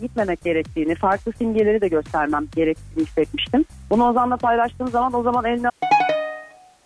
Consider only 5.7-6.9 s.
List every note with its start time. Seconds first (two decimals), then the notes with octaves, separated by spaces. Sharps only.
5.82 F#5
5.91 G#5
6.00 F#5
6.09 D#5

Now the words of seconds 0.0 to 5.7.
gitmemek gerektiğini, farklı simgeleri de göstermem gerektiğini hissetmiştim. Bunu Ozan'la paylaştığım zaman o zaman eline